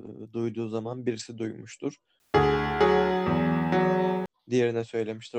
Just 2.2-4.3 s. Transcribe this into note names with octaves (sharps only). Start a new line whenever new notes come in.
D2 G#4
F#3 G#4
E2
F#3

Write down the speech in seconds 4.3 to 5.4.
diğerine söylemiştir.